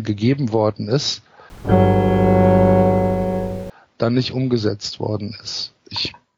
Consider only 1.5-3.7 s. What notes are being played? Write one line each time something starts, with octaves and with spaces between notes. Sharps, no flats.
G1 F#3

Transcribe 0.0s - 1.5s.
gegeben worden ist,